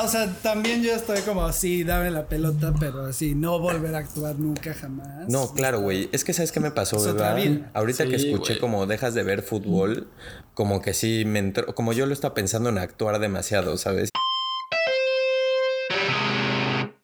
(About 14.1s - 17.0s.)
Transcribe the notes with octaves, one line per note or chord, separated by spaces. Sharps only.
C6
E5
C5
F#3 G3
C3 G#3